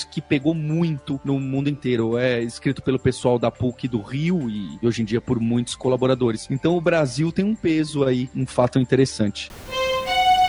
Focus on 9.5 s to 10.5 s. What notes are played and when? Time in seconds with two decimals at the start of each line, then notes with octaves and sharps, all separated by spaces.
9.71 C5
10.06 F#5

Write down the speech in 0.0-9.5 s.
que pegou muito no mundo inteiro. É escrito pelo pessoal da PUC do Rio e hoje em dia por muitos colaboradores. Então o Brasil tem um peso aí, um fato interessante.